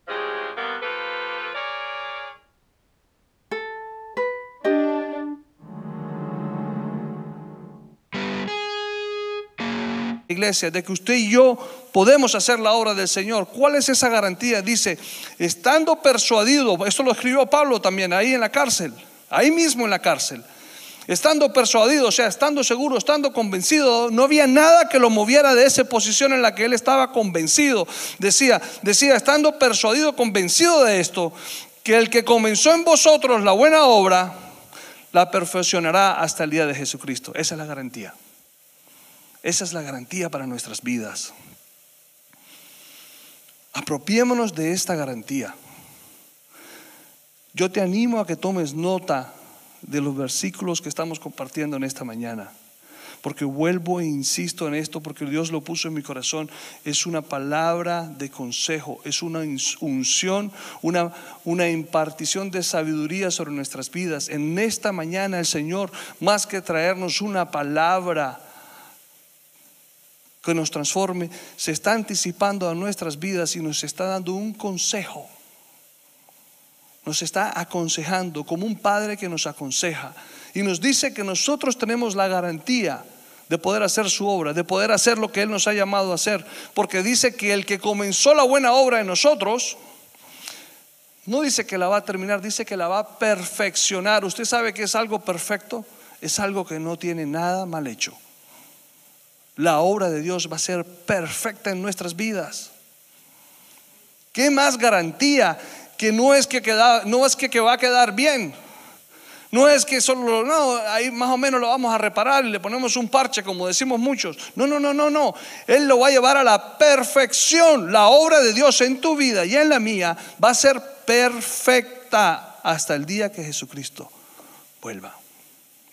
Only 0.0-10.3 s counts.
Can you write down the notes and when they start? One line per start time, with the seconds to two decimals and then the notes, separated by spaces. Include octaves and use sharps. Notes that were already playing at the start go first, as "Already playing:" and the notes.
0.08 A2 C#3 F3 G#3 G4 G#4
0.56 C3 G3 A#3 B3
0.82 F3 A#3 G4 A4 B4
1.54 G#4 A#4 C#5 D5
3.51 A4
4.17 B4
4.64 D4 G4 D#5
5.61 D3 D#3 F3 F#3 G#3 A3
8.14 G3 B3
8.48 G#4
9.60 F#3 A#3 G#4